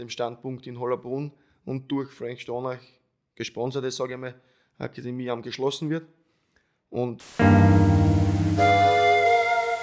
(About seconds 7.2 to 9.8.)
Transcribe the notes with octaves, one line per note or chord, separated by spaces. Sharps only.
E2 G2 D#3 A#3
G#4 B4 D5 F5
A#4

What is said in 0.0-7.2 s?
dem Standpunkt in Hollerbrunn und durch Frank Stronach gesponsert ist, sage ich mal, Akademie am geschlossen wird. Und